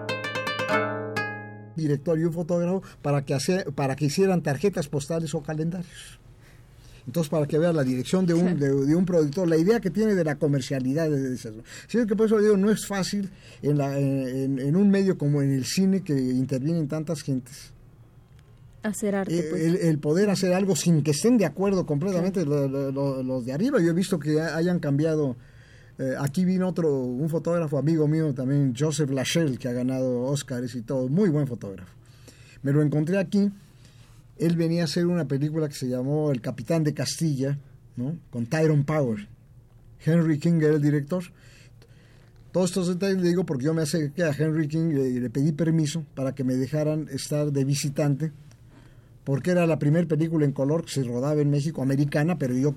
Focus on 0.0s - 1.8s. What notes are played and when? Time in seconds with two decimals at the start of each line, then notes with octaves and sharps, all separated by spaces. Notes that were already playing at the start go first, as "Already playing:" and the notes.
Already playing: A2 G#3 D4
0.09 C5
0.24 D5
0.35 C5
0.47 D5
0.59 C5
0.69 A2 G#3 D4 A4
1.16 G#4